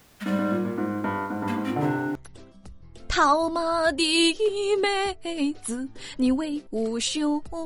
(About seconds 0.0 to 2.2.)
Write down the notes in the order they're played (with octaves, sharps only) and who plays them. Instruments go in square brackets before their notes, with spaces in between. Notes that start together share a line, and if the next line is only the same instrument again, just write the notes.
[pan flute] G#3
[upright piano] G#2 [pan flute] G3
[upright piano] G#2
A#2
A#2
G#2
G2
G#2
G2
[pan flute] A#3
[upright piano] G#2
[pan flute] C4
[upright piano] A#2
D3
[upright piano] C3 [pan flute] D4